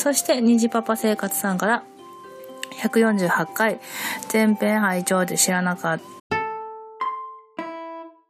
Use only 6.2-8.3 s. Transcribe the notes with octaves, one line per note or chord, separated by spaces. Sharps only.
A4
C6
E4